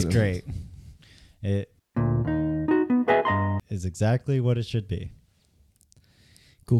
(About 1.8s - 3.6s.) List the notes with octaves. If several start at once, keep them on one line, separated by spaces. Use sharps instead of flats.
D2 A#2
D#2 D#4
D#4 F#4
B3
F#4 G#4 B4 D#5 E5 G#5
G2 D#5 A#5 C6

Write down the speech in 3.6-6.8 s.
is exactly what it should be. Cool,